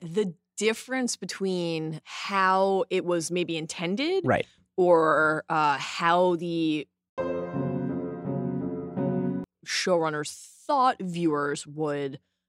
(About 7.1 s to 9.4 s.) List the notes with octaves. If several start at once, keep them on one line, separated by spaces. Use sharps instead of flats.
F2 C5
C#3 F#3 B3
F2
C#3 F#3 B3
F2
C#3 F#3 B3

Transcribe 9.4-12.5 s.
showrunners thought viewers would